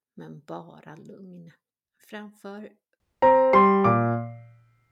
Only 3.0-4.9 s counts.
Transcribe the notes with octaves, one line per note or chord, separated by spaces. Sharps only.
C4 A#5
G3 C6
A#2 D6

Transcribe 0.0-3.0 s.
men bara lugn. Framför